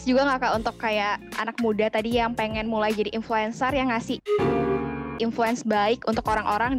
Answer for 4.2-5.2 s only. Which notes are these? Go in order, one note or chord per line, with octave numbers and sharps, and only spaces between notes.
G#4
D2 C#3 F3 A#3 G4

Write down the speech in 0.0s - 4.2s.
juga nggak kak untuk kayak anak muda tadi yang pengen mulai jadi influencer yang ngasih